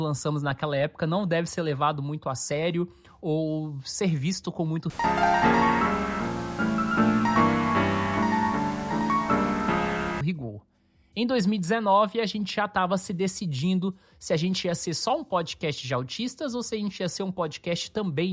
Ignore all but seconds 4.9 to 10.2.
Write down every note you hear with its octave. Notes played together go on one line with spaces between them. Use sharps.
A#5
C#2 C#3 F3 A5
F5
G5
A#5
E2 C#3 F3 A#3 C#4 A5
A#5
C#6
C#2 C#3 G3 E6
A#2 F3 C#4
A2 E3 G3 C#4 F6
E6
F6
A#2 F3 A3 D4 E6
A#5
G2 E3 A#3 D4 C#6
G2 E3 G3 C#4
A2 G3 D4 C#6
A#5
A5
A5
D2 D3 G3 C#4
C#3 E3 A3 D4 A#5
A#5
C#6
C#2 C#3 G3 A#3 D4 E6
C#2 C#3 F3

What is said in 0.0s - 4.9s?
lançamos naquela época não deve ser levado muito a sério ou ser visto com muito